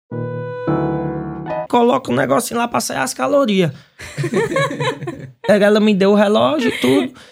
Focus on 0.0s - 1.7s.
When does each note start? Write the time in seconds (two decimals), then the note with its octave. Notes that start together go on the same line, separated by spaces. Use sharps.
0.12 A#2 D#3 B4
0.67 D2 D3 D#3 F#3 E4
1.46 E3 D#5 F#5 A5 B5